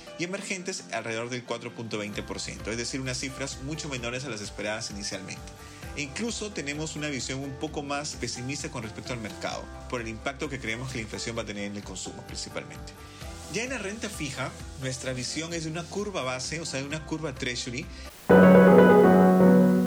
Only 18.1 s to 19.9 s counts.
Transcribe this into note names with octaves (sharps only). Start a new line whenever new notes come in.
F#2 B4
C#5
B4
F#3 B3 G#4
B4
G#4
F#2 F#4
F#3 B3